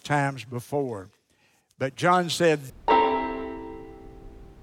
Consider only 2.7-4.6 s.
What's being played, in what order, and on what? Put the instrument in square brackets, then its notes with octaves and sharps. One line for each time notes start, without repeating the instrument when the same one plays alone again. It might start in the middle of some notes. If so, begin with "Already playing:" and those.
[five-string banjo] C4 E4 G4 A4 A#5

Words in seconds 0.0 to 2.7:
times before, but John said,